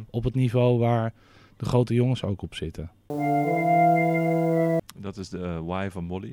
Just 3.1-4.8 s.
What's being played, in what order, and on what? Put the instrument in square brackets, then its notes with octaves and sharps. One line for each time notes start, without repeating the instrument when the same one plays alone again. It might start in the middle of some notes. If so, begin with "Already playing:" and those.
Already playing: [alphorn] D3
[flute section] F5
[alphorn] E3 [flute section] F5
[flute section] E5